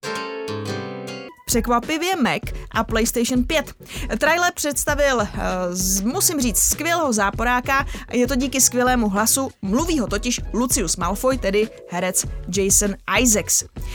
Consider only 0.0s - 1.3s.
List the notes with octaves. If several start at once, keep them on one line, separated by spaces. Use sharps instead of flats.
G3 A3 A4 A#4 C5 C#5
C#4
G#2
C3 G3 B3
C#4 F5